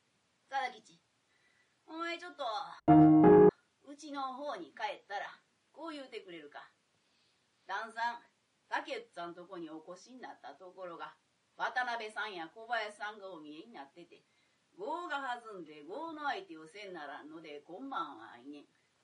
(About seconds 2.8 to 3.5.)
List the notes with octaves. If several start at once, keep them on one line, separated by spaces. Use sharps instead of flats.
D#3 F5
F#3 G#4